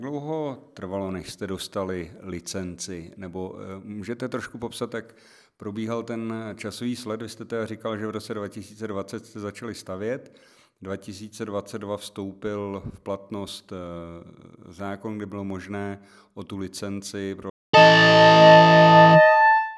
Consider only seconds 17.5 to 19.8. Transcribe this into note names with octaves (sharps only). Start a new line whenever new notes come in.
E3 A4 D#5 A5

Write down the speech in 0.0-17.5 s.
dlouho trvalo, než jste dostali licenci? Nebo eh, můžete trošku popsat, jak probíhal ten časový sled? Vy jste teda říkal, že v roce 2020 jste začali stavět, 2022 vstoupil v platnost eh, zákon, kde bylo možné o tu licenci pro